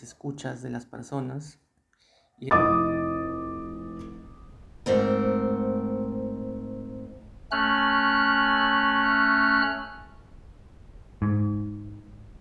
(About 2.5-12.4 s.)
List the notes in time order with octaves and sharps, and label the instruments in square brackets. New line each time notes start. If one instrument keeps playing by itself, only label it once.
[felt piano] F1 E4 D#5 D6 D#6 A6
[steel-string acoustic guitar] G#2 A3 C4 A#4
[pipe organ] A3 C#4 F6 F#6
[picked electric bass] G#2